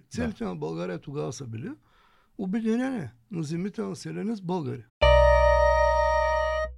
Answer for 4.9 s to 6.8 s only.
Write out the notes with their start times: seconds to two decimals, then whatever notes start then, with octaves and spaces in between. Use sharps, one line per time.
5.02 B1 D5 D#5 A#5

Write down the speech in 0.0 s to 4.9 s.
Целите на България тогава са били обединение на земите населени с българи.